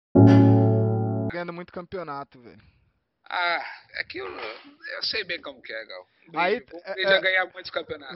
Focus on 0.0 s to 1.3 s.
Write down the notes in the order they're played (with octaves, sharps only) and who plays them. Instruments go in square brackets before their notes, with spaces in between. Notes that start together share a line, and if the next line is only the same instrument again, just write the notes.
[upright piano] A2 F#3 C#4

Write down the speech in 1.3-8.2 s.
ganhando muito campeonato, velho. Ah, é que eu, sei bem como que é, Gal. Aí, o é- Brisa é- ganhar muitos campeonatos.